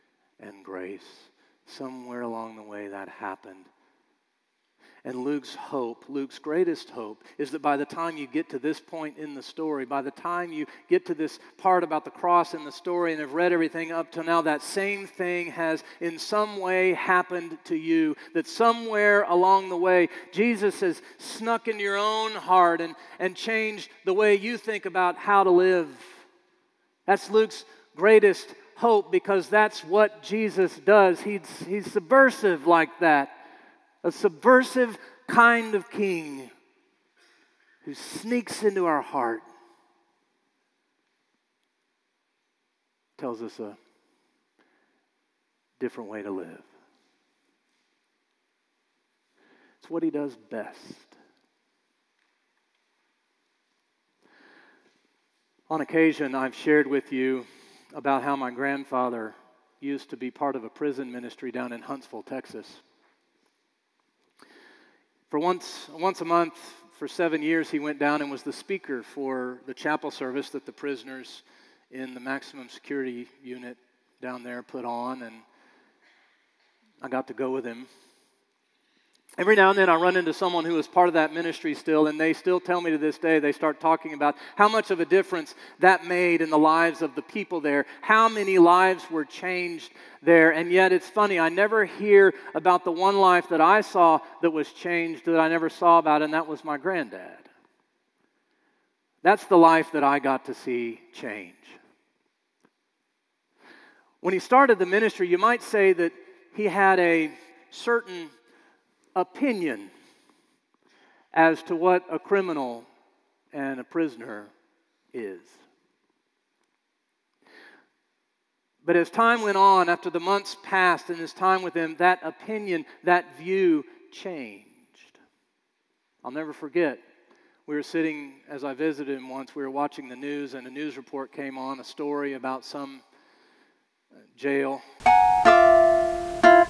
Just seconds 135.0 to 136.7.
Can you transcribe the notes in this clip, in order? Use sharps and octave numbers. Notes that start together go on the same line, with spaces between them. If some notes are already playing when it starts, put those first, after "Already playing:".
F#5 G#5 A#5
F4 E5 D6
E4 F4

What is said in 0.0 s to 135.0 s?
and grace. Somewhere along the way, that happened. And Luke's hope, Luke's greatest hope, is that by the time you get to this point in the story, by the time you get to this part about the cross in the story and have read everything up to now, that same thing has in some way happened to you. That somewhere along the way, Jesus has snuck into your own heart and, and changed the way you think about how to live. That's Luke's greatest hope because that's what Jesus does. He's, he's subversive like that a subversive kind of king who sneaks into our heart, tells us a different way to live. It's what he does best. On occasion, I've shared with you about how my grandfather used to be part of a prison ministry down in Huntsville, Texas. For once, once a month, for seven years, he went down and was the speaker for the chapel service that the prisoners in the maximum security unit down there put on. And I got to go with him Every now and then I run into someone who is part of that ministry still, and they still tell me to this day, they start talking about how much of a difference that made in the lives of the people there, how many lives were changed there. And yet it's funny, I never hear about the one life that I saw that was changed that I never saw about, and that was my granddad. That's the life that I got to see change. When he started the ministry, you might say that he had a certain opinion as to what a criminal and a prisoner is. But as time went on, after the months passed and his time with him, that opinion, that view changed. I'll never forget. We were sitting, as I visited him once, we were watching the news, and a news report came on a story about some jail,